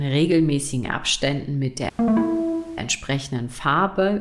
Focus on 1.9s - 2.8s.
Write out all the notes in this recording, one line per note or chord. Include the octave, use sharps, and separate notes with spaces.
A#3
A3
E4